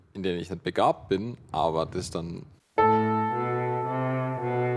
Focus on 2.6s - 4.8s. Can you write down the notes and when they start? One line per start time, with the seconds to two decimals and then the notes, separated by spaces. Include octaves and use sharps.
2.78 A2 A4
3.33 B2
3.86 C3
4.40 B2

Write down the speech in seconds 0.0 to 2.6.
in denen ich nicht begabt bin, aber das ist dann